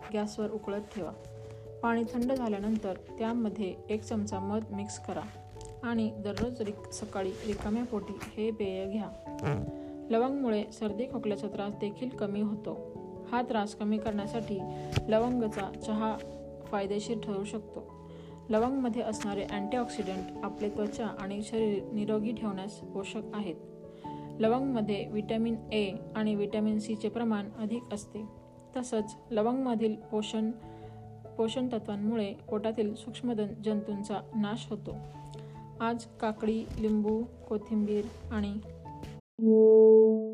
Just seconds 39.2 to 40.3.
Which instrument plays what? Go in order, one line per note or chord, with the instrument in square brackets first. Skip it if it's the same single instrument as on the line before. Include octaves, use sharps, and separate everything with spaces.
[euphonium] A3